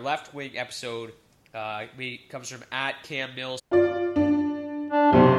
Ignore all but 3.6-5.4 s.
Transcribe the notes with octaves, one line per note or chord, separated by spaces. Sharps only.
F4 D5
D4
D4
B1 C3